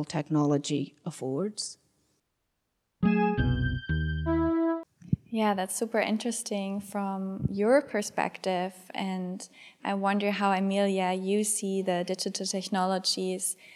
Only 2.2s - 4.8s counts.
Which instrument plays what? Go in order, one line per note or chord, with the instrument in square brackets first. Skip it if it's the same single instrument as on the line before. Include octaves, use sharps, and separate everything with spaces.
[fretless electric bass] F#3 A3 [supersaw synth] G#4 G#5 E7
[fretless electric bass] F#1 C2 B2 [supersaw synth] G6
[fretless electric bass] D#2
[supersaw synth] E4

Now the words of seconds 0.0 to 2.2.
technology affords.